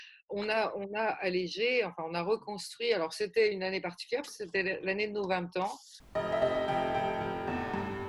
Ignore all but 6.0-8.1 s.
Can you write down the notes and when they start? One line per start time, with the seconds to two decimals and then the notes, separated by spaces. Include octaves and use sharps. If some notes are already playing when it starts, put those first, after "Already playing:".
6.15 F1 D#5
6.32 E5
6.42 C3 D#5
6.68 F1 G5
6.94 F1 G5
7.20 F1
7.47 E2
7.74 G2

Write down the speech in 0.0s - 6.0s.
On a, on a allégé, enfin, on a reconstruit. Alors, c'était une année particulière, c'était l'année de nos 20 ans,